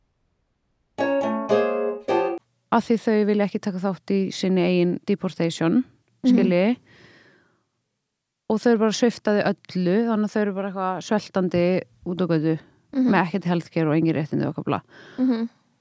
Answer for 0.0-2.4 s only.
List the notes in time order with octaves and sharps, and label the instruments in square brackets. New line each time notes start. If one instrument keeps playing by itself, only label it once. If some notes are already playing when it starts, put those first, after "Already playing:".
[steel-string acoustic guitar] C#4 C#5 A#5
A3 C#4
G#3 A#3 G#4 C5 C#5
F3 B3 F4 G4 C5 C#5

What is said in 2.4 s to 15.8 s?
að því þau vilja ekki taka þátt í sinni eigin deportation, skilji og þau eru bara sviftaði öllu, þannig að þau eru bara eitthvað sveltandi út á götu með ekkert healthcare og engin réttindi og kapla Mhm.